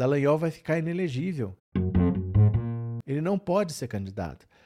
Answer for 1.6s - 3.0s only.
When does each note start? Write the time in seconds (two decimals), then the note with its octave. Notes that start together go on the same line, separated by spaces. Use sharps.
1.75 F#2
1.95 F2
2.15 F#2
2.34 G#2
2.54 A#2